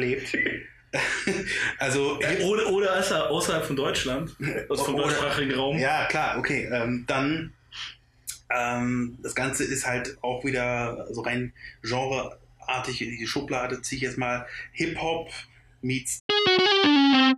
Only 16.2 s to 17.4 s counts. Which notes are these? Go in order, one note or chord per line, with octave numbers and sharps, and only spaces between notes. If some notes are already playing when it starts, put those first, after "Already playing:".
G#4
F#4
F#4
G#4
G4
D4
C#4
C4